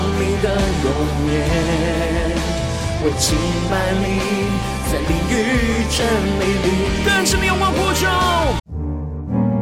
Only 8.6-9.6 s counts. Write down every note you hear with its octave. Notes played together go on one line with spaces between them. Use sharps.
D#2 D3
A#2 F3 G3 A#3 B3 C#4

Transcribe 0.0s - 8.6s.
你的容颜，我敬拜你，在灵与真理里。更深的仰望呼求，